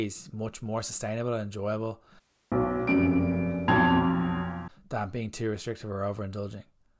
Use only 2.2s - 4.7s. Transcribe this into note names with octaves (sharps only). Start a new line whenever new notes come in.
B1
F1 F#2 D7
B1 F2 A5 C6 G#6 F7